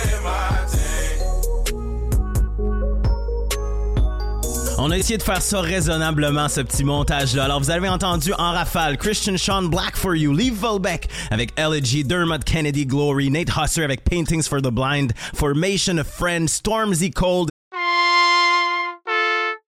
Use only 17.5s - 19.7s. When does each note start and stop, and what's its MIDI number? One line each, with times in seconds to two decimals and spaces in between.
17.74 18.90 65
17.74 18.90 84
19.07 19.49 65
19.07 19.49 69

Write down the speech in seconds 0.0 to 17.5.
On a essayé de faire ça raisonnablement, ce petit montage-là. Alors, vous avez entendu en rafale Christian Sean Black for You, Lee Volbeck avec Elegy, Dermot Kennedy Glory, Nate Husser avec Paintings for the Blind, Formation of Friends, Stormzy Cold,